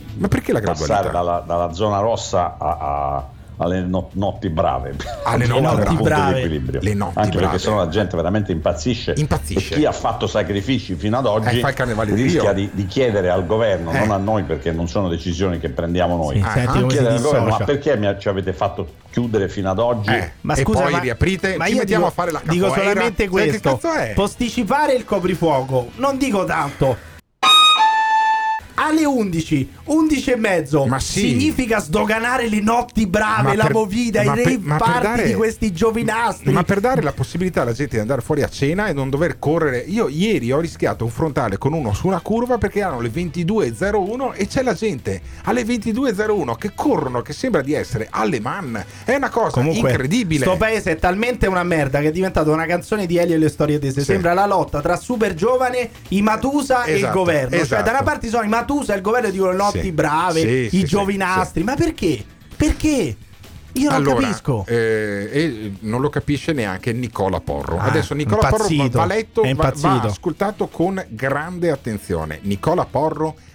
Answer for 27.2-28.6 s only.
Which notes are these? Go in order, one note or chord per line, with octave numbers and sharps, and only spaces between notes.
D#6
A5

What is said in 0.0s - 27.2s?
Ma perché la gradualità? Passare dalla, dalla zona rossa a- a- alle no- notti brave. Alle Per notti brave. di equilibrio. Le notti Anche brave. perché sennò la gente veramente impazzisce. Impazzisce. E chi ha fatto sacrifici fino ad oggi Eh, carnevale di rischia di, di chiedere al governo, Eh. non a noi perché non sono decisioni che prendiamo noi. Sì, senti come si chiedere al governo, ma perché mi- ci avete fatto chiudere fino ad oggi? Eh, Ma e scusa, poi ma, riaprite, ma ci io mettiamo dico, a fare la dico capoeira. solamente Sai che questo: cazzo è? posticipare il coprifuoco. Non dico tanto.